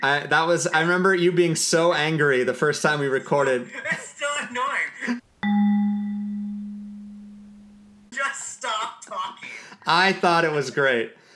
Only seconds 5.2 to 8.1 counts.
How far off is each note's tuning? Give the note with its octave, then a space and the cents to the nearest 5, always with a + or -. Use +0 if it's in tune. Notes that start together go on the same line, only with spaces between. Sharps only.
G#3 -15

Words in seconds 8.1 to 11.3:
Just stop talking. I thought it was great.